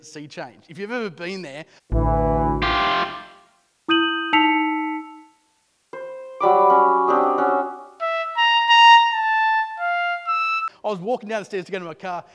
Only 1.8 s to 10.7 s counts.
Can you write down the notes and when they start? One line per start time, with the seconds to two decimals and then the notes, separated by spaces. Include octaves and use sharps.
1.92 A1 D2 E3
2.62 F4 G4
3.89 E4 D#6 G6 D#7 F#7
4.33 D#4 A5 E6 B6 C#7 F7
5.93 C5
6.40 F#3 G3 B5 D6
6.70 C#4
7.08 C4 D4 G4 D#5
7.38 C#4 F#4
8.01 E5
8.37 A#5
8.69 A#5
9.13 A5
9.80 F5
10.27 E6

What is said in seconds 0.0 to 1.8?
Sea Change. If you've ever been there,